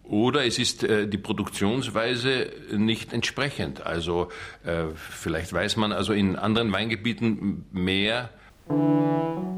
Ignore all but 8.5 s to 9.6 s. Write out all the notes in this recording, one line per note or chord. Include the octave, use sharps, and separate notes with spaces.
D3 E3
F#3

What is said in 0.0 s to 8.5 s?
Oder es ist äh, die Produktionsweise nicht entsprechend. Also äh, vielleicht weiß man also in anderen Weingebieten mehr